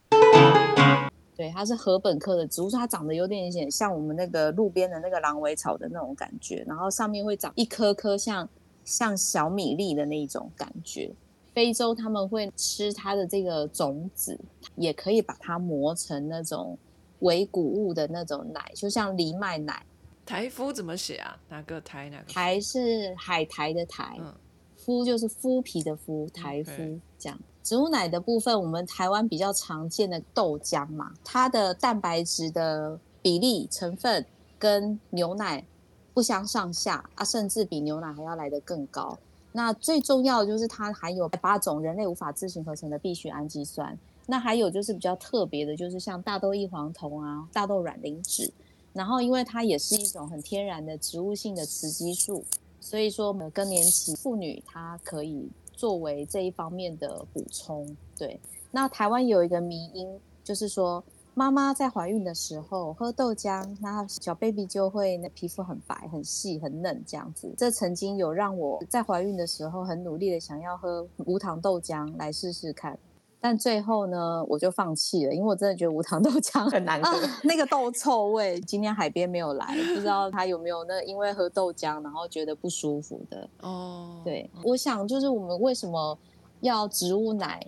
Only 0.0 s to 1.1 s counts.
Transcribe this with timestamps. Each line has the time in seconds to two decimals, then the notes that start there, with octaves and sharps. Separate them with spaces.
0.12 A4
0.22 B4
0.33 C#3 E3 B3 A4
0.55 G#4
0.76 C#3 G#3 B3 C#4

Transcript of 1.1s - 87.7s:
对，它是禾本科的植物，它长得有点点像我们那个路边的那个狼尾草的那种感觉，然后上面会长一颗颗像像小米粒的那种感觉。非洲他们会吃它的这个种子，也可以把它磨成那种。维谷物的那种奶，就像藜麦奶。台夫怎么写啊？哪个台？哪个台是海苔的台？嗯，麸就是麸皮的麸，台麸这样。植物奶的部分，我们台湾比较常见的豆浆嘛，它的蛋白质的比例成分跟牛奶不相上下啊，甚至比牛奶还要来得更高。那最重要的就是它含有八种人类无法自行合成的必需氨基酸。那还有就是比较特别的，就是像大豆异黄酮啊、大豆软磷脂，然后因为它也是一种很天然的植物性的雌激素，所以说我们更年期妇女她可以作为这一方面的补充。对，那台湾有一个迷因，就是说 妈妈在怀孕的时候喝豆浆，那小 baby 就会那皮肤很白、很细、很嫩这样子。这曾经有让我在怀孕的时候很努力的想要喝无糖豆浆来试试看。但最后呢，我就放弃了，因为我真的觉得无糖豆浆很难喝，那个豆臭味。今天海边没有来，不知道他有没有那因为喝豆浆然后觉得不舒服的哦。对，我想就是我们为什么要植物奶？